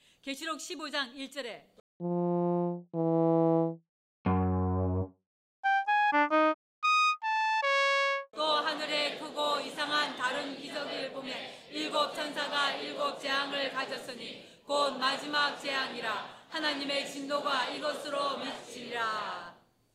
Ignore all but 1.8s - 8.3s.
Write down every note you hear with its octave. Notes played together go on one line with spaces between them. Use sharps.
F3
E3
F#2
G5
G#5
D4
D#4
D#6
A5
C#5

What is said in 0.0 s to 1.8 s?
계시록 15장 1절에